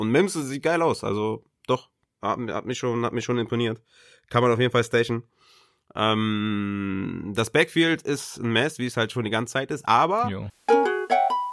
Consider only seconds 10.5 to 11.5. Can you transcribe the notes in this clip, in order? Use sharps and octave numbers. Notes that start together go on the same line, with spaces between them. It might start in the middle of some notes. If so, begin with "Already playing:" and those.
C#4 D#4 A#4 G#5
F#4 G#4
C#5 E5 F#5 G5
B5